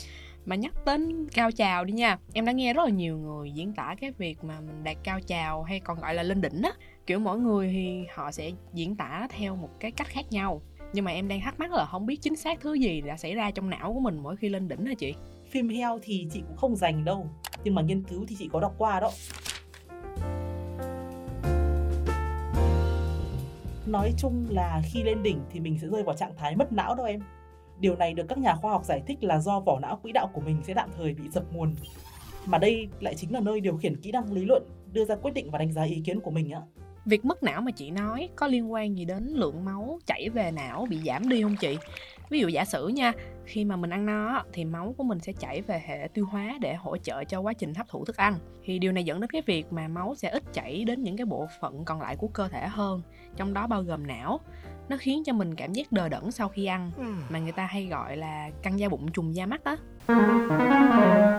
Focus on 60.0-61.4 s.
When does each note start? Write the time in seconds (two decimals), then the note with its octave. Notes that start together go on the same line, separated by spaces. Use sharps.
60.09 A#3
60.18 G#3
60.28 A#3
60.50 D#3
60.59 B3
60.70 C#4
60.80 B3
60.90 A#3
60.97 G#3
61.04 F#3
61.11 G#3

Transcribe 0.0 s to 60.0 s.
Mà nhắc đến cao trào đi nha, em đã nghe rất là nhiều người diễn tả cái việc mà mình đạt cao trào hay còn gọi là lên đỉnh á. Kiểu mỗi người thì họ sẽ diễn tả theo một cái cách khác nhau nhưng mà em đang thắc mắc là không biết chính xác thứ gì đã xảy ra trong não của mình mỗi khi lên đỉnh hả chị phim heo thì chị cũng không dành đâu nhưng mà nghiên cứu thì chị có đọc qua đó nói chung là khi lên đỉnh thì mình sẽ rơi vào trạng thái mất não đâu em Điều này được các nhà khoa học giải thích là do vỏ não quỹ đạo của mình sẽ tạm thời bị dập nguồn. Mà đây lại chính là nơi điều khiển kỹ năng lý luận, đưa ra quyết định và đánh giá ý kiến của mình á. Việc mất não mà chị nói có liên quan gì đến lượng máu chảy về não bị giảm đi không chị? Ví dụ giả sử nha, khi mà mình ăn no thì máu của mình sẽ chảy về hệ tiêu hóa để hỗ trợ cho quá trình hấp thụ thức ăn. Thì điều này dẫn đến cái việc mà máu sẽ ít chảy đến những cái bộ phận còn lại của cơ thể hơn, trong đó bao gồm não. Nó khiến cho mình cảm giác đờ đẫn sau khi ăn, ừ. mà người ta hay gọi là căng da bụng trùng da mắt á.